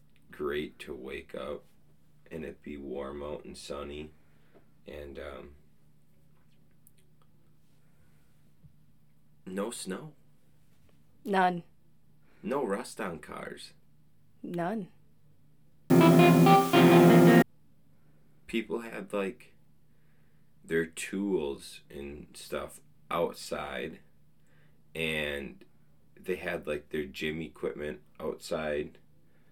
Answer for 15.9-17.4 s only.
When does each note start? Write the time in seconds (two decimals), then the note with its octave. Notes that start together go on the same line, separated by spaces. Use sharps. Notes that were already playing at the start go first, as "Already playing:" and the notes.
Already playing: E2 C3 F3
16.01 E4
16.19 F4
16.46 G4
16.73 E2 C3 F3 F4
16.91 F4
17.10 A#3
17.27 A#3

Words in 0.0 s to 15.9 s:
great to wake up and it be warm out and sunny, and um, no snow, None. no rust on cars. None.